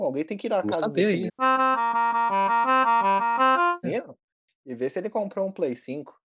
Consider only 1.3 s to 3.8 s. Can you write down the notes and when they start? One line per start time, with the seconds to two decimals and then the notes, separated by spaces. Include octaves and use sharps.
1.40 C4
1.58 C4
1.76 A#3
1.94 A#3
2.13 A#3
2.30 G3
2.48 A#3
2.66 C4
2.85 A#3
3.02 G3
3.20 A#3
3.38 C4
3.56 F4